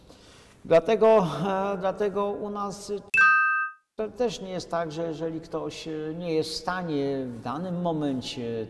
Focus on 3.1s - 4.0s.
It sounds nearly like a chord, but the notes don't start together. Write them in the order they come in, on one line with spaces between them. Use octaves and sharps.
E7 G6 D#6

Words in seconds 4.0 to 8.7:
też nie jest tak, że jeżeli ktoś e, nie jest w stanie w danym momencie